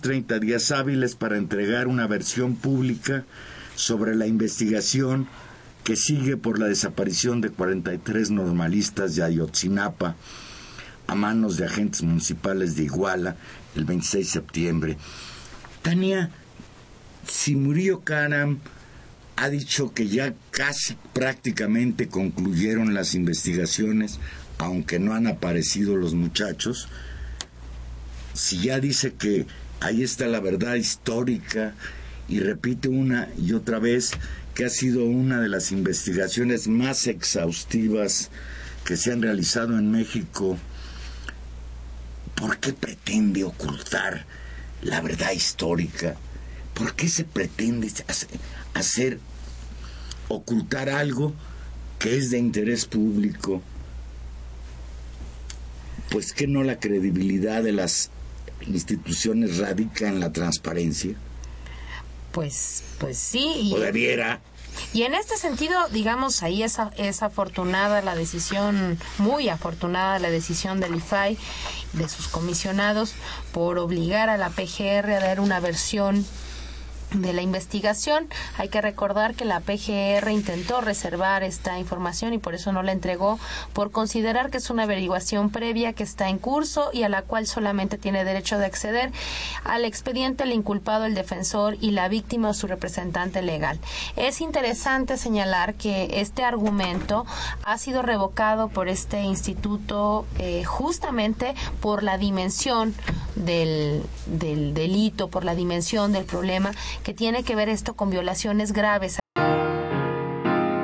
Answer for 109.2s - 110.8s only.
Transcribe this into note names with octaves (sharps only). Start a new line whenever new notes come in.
F2 D#3 A#3 F4
C#3 F3 A#3
G#2 F3 G#3 C4 F4